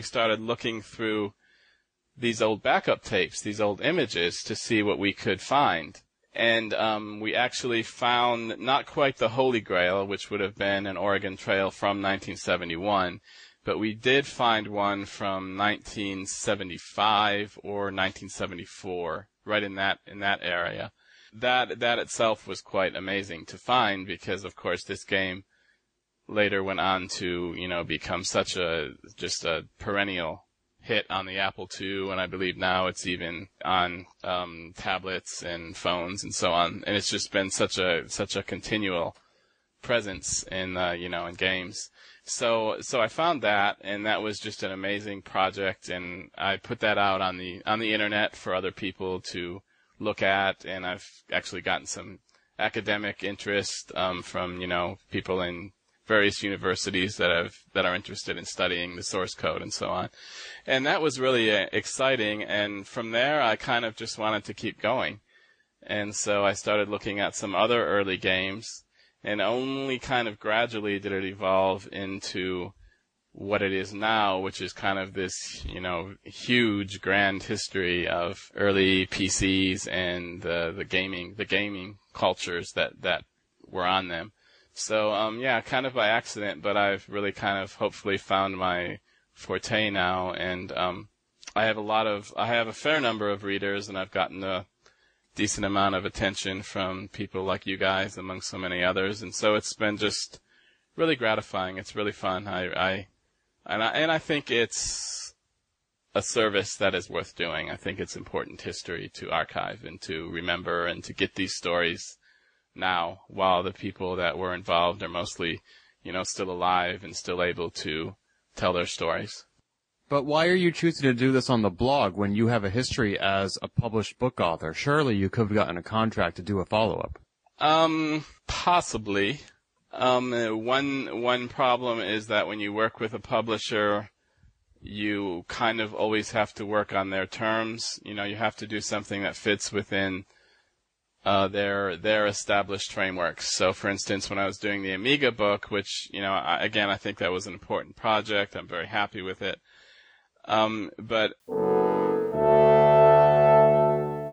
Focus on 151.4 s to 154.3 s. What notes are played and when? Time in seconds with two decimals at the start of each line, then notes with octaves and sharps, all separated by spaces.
151.50 F#1 F#2 B3 A4
152.33 D2 A3 F#4 A4 E5